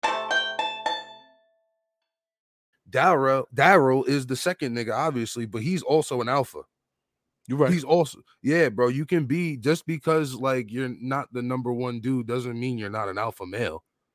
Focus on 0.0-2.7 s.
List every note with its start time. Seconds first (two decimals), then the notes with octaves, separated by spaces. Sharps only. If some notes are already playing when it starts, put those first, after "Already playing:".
0.03 C3 A3 A5
0.31 G5
0.59 A5
0.86 A5